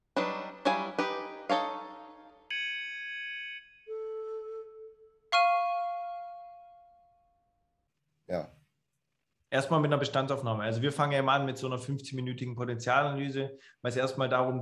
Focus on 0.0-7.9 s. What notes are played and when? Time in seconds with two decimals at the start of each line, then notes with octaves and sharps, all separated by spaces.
0.16 F#3 G3 D4 D#4 B4
0.65 F#3 G3 E4 F5 G#5
0.98 D#4 G4 B4
1.49 D#4 A4 C#5 F5
2.50 G#6 C#7 D#7 F#7
3.88 A4
5.32 F5 C#6 F6 D#7